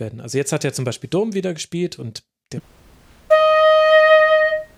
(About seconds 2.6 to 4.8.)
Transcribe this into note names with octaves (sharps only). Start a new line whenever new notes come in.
D#5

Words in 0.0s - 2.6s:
werden. Also jetzt hat er zum Beispiel Dom wieder gespielt und der